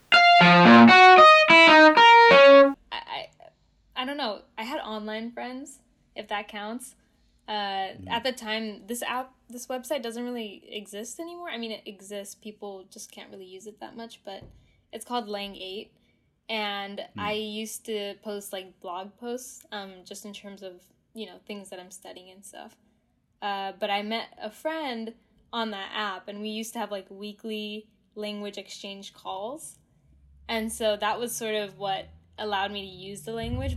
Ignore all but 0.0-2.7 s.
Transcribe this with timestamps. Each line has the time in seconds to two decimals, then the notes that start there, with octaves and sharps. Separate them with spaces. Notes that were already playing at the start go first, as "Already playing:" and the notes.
0.14 F5
0.41 F3
0.65 A#2
0.89 F#4
1.18 D#5
1.50 E4
1.67 D#4
1.97 A#4
2.31 C#4